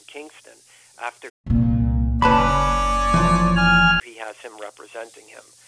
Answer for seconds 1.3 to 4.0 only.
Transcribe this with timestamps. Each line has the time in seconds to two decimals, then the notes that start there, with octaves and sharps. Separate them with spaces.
1.46 C2 A#2
2.22 F#1 C#4 B4 C#5 D5 A5 B5
3.14 E3 F3
3.56 G#5 F6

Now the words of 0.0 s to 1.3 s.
Kingston, after